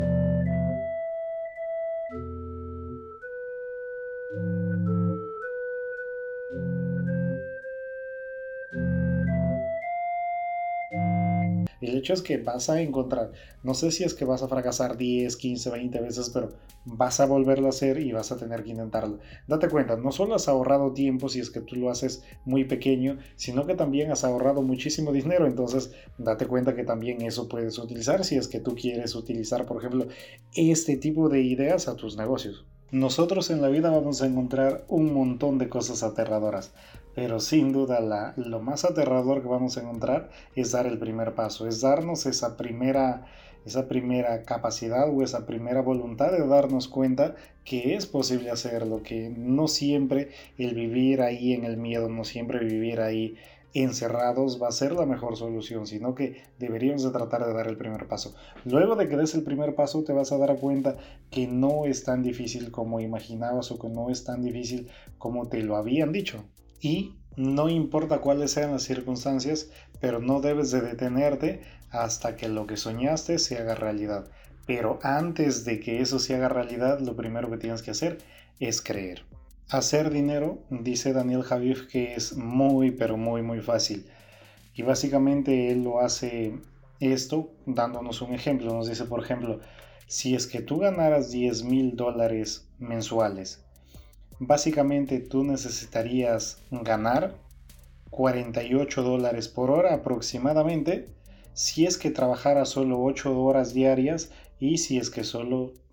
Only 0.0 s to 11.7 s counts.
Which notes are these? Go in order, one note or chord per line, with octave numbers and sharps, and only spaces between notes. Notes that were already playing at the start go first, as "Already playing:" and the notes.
Already playing: E2 C3 F3 D5
E5
E5
E2 B2 A4
B4
G#2 F3
A4
B4
B4
F2 C3 F3
C5
C5
E2 C3 F3 C5
E5
F5
G#2 F3 F5